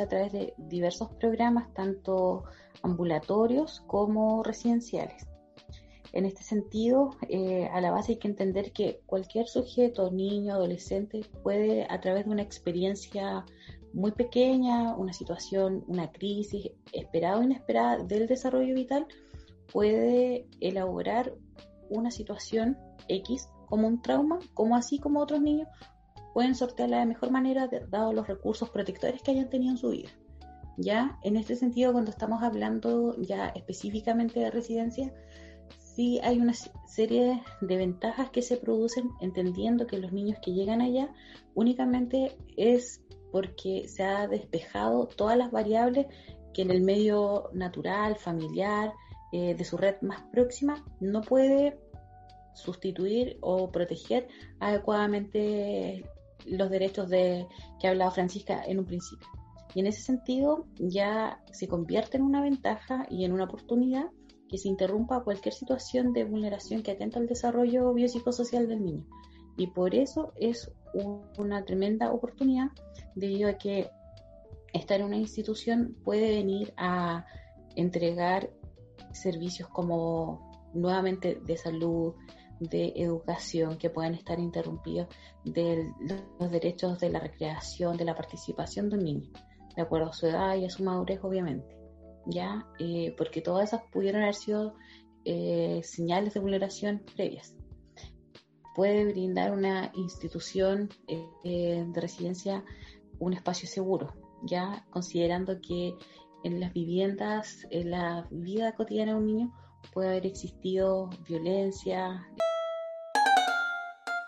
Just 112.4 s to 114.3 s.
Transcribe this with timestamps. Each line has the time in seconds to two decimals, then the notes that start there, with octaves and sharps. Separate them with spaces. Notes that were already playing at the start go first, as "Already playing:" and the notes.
Already playing: E5
113.15 G#5
113.26 G5
113.37 F#5
113.47 F5
114.07 F5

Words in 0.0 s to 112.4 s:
a través de diversos programas, tanto ambulatorios como residenciales. En este sentido, eh, a la base hay que entender que cualquier sujeto, niño, adolescente, puede, a través de una experiencia muy pequeña, una situación, una crisis esperada o inesperada del desarrollo vital, puede elaborar una situación X como un trauma, como así como otros niños pueden sortearla de mejor manera dado los recursos protectores que hayan tenido en su vida. Ya, en este sentido, cuando estamos hablando ya específicamente de residencia, sí hay una serie de ventajas que se producen entendiendo que los niños que llegan allá únicamente es porque se ha despejado todas las variables que en el medio natural, familiar, eh, de su red más próxima, no puede sustituir o proteger adecuadamente los derechos de que ha hablado Francisca en un principio. Y en ese sentido ya se convierte en una ventaja y en una oportunidad que se interrumpa cualquier situación de vulneración que atenta al desarrollo biopsicosocial del niño. Y por eso es una tremenda oportunidad debido a que estar en una institución puede venir a entregar servicios como nuevamente de salud, de educación que pueden estar interrumpidos de los derechos de la recreación, de la participación de un niño, de acuerdo a su edad y a su madurez, obviamente. ¿ya? Eh, porque todas esas pudieron haber sido eh, señales de vulneración previas. Puede brindar una institución eh, de residencia un espacio seguro, ya considerando que en las viviendas, en la vida cotidiana de un niño, puede haber existido violencia,